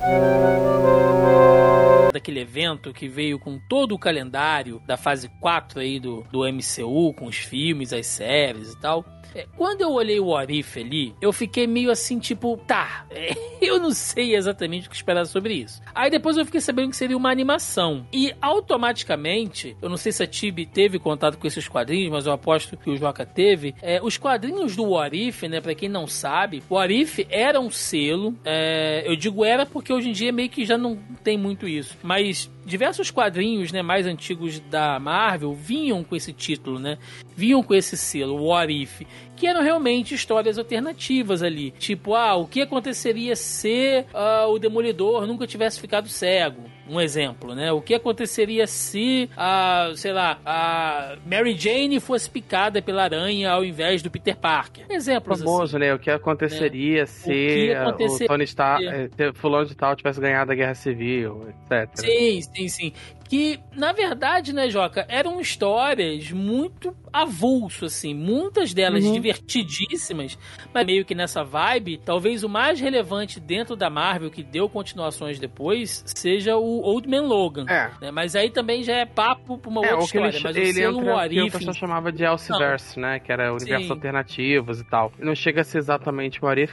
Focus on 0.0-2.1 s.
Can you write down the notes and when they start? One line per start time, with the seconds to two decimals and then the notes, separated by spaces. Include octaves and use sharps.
0.01 C3 F#3 F#5
0.22 G5
0.42 F#5
0.63 D5
0.83 C5
1.22 C5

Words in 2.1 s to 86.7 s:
daquele evento que veio com todo o calendário da fase 4 aí do, do MCU, com os filmes, as séries e tal. É, quando eu olhei o Arif ali, eu fiquei meio assim, tipo, tá, eu não sei exatamente o que esperar sobre isso. Aí depois eu fiquei sabendo que seria uma animação. E automaticamente, eu não sei se a Tibi teve contato com esses quadrinhos, mas eu aposto que o Joca teve. É, os quadrinhos do Arif, né, pra quem não sabe, o Arif era um selo, é, eu digo era porque hoje em dia meio que já não tem muito isso, mas diversos quadrinhos, né, mais antigos da Marvel vinham com esse título, né? Vinham com esse selo, What If, que eram realmente histórias alternativas ali. Tipo, ah, o que aconteceria se uh, o Demolidor nunca tivesse ficado cego? Um exemplo, né? O que aconteceria se a, sei lá, a Mary Jane fosse picada pela aranha ao invés do Peter Parker? Exemplos famoso, assim. né? O que aconteceria né? se o, que aconteceria... o Tony Stark, eh, fulano de tal tivesse ganhado a Guerra Civil, etc. Sim, sim, sim que, na verdade, né, Joca, eram histórias muito avulso, assim, muitas delas uhum. divertidíssimas, mas meio que nessa vibe, talvez o mais relevante dentro da Marvel, que deu continuações depois, seja o Old Man Logan. É. Né? Mas aí também já é papo pra uma é, outra história. Ele, mas ele o selo entra, Warif... Que o pessoal chamava de Elseverse, né, que era universos Sim. alternativos e tal. Não chega a ser exatamente o Warif,